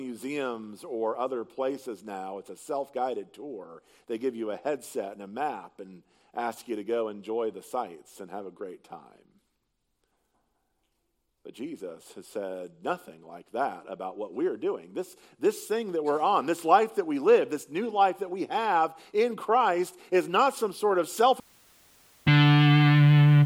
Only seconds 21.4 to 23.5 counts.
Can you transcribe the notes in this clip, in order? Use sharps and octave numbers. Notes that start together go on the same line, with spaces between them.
D3